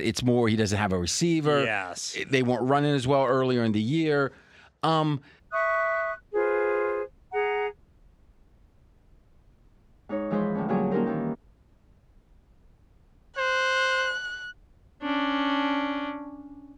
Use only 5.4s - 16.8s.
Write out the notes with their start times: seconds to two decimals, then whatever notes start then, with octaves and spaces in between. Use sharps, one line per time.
5.51 E5 C#6 D#6 F#6
6.33 F4 G#4 B4 C5
7.32 G#4 F#5 A#5
10.09 G#2 D#4 C#5
10.30 E3 F3 G#3 G#4 B4 C5
10.55 A2 D3 C#4
10.69 A#2 D3 F#3 G3 C#4 G#4
10.91 A#3 C#4 D#4 G4 A#4 C5
11.06 D#3 E3 G4
13.38 C5 F#6
15.02 C#4 D4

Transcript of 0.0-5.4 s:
It's more he doesn't have a receiver. Yes. They weren't running as well earlier in the year. Um,